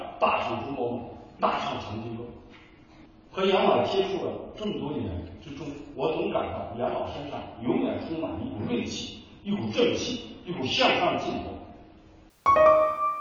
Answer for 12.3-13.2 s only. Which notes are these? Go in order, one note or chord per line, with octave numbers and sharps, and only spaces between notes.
C#6
D#5
D6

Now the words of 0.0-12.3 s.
大唱中国梦，大唱长津歌。和杨老接触了这么多年之中，我总感到杨老身上永远充满一股锐气，一股正气，一股向上劲头。